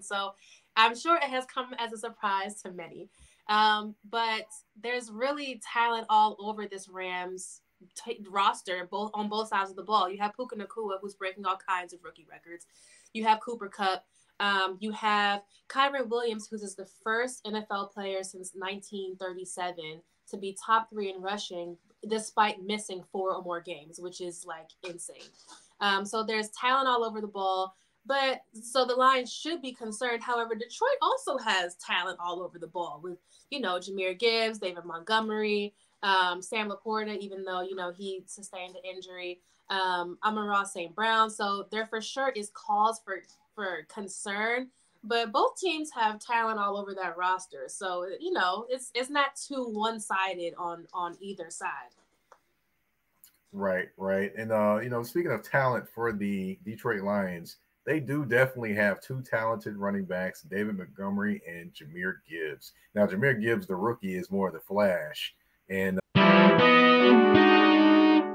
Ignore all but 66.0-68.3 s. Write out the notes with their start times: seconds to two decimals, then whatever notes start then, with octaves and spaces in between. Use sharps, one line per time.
66.16 E3 F3 G3 E4
66.59 B3 D#5
66.99 G#3 D4 F#4
67.35 D#4